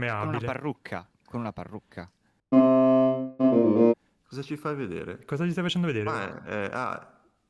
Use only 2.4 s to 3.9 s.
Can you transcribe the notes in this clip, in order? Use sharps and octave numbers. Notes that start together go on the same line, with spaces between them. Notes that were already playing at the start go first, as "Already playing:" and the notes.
C3
C3
A#2
G#2
A#2